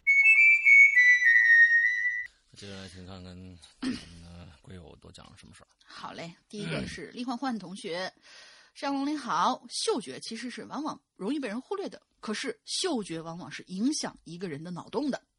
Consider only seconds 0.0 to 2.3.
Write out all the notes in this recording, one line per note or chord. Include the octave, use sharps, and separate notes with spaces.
C#7
E7
D7
C#7
B6
A#6
B6
A#6
B6